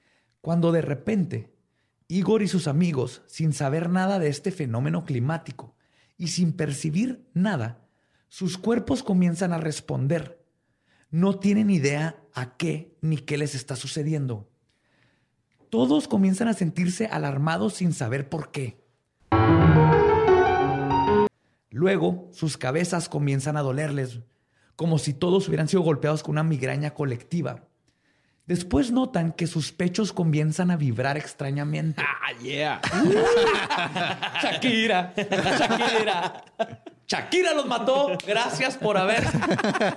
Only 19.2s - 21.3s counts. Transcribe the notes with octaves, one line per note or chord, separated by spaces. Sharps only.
A2
E3
D#2
A#4
G#4
A4
F#4
G5
C#3
A#5
G#3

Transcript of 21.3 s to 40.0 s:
Luego, sus cabezas comienzan a dolerles, como si todos hubieran sido golpeados con una migraña colectiva. Después notan que sus pechos comienzan a vibrar extrañamente. Ah, yeah. Shakira, Shakira, Shakira los mató. Gracias por haber.